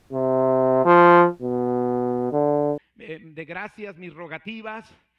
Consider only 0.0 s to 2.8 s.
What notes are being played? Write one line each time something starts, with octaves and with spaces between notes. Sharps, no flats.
C3
F3
B2
D3